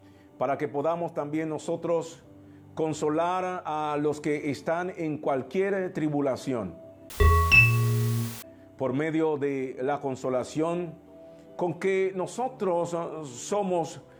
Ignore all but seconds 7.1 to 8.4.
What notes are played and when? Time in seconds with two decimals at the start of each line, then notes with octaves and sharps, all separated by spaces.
7.20 E2 G#4
7.52 A#2 E7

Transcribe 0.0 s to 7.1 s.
para que podamos también nosotros consolar a los que están en cualquier tribulación,